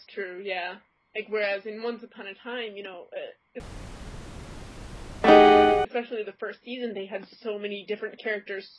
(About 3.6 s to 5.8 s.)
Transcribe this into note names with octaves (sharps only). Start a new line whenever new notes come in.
A3 D#4 G4 G#4 D#5 F#5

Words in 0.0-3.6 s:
true, yeah. Like whereas in Once Upon a Time, you know, uh,